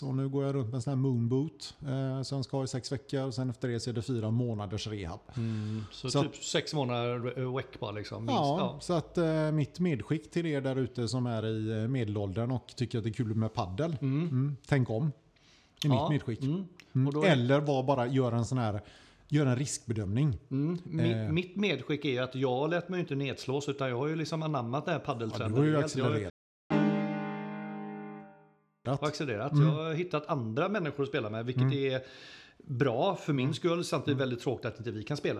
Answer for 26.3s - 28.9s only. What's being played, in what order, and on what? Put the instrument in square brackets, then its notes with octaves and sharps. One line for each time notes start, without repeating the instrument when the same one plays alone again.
[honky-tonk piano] D#3 G#3 D4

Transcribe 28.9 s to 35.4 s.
Jag har accelererat. Jag har hittat andra människor att spela med vilket är bra för min skull samtidigt väldigt tråkigt att inte vi kan spela.